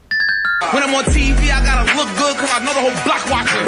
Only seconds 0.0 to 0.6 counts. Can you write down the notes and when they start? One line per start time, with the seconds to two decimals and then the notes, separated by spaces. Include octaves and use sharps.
0.11 A6
0.20 G#6
0.29 G6
0.45 F6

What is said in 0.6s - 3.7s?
When I'm on TV, I gotta look good cause I know the whole block watching.